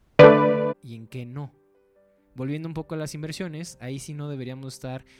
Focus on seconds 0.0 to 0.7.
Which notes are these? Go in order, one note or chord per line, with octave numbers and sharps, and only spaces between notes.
D3 A3 B4 D5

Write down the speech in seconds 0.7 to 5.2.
y en qué no. Volviendo un poco a las inversiones, ahí sí no deberíamos estar